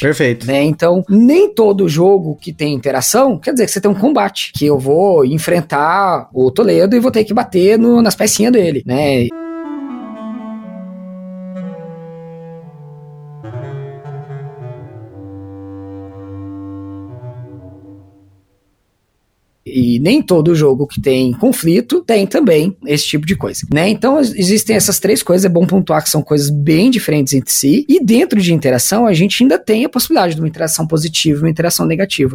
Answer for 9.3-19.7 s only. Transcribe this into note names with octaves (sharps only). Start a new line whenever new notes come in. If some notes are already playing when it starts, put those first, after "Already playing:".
Already playing: E4
D4
C#4
B3
A3
A3
B3
A3
F#3
F#3
E3
D3
A2
B2
C#3
D3
C#3
D3
C#3
D3
B2
G2
A2
G2
G2
B2
B2
B2
G2
F#2
G2
G2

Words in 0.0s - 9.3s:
Perfeito. Né? Então, nem todo jogo que tem interação quer dizer que você tem um combate, que eu vou enfrentar o Toledo e vou ter que bater no, nas pecinhas dele, né?